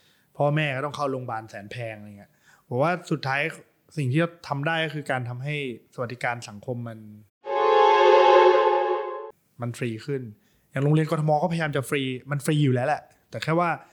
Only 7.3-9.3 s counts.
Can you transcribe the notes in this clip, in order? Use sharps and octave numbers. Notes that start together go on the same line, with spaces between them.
F#4 G#4 A4 C5 C#5